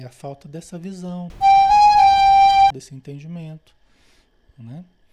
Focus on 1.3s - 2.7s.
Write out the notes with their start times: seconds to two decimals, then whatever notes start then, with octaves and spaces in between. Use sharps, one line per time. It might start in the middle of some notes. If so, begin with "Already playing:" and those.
1.42 G5
1.69 G#5
1.97 G5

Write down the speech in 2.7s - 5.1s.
desse entendimento, né?